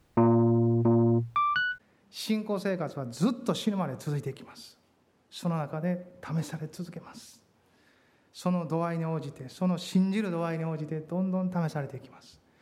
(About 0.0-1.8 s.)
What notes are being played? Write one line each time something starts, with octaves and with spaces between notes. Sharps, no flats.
A#2
A#2
D6
F#6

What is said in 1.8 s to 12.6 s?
信仰生活はずっと死ぬまで続いていきます。その中で試され続けます。その度合いに応じてその信じる度合いに応じてどんどん試されていきます。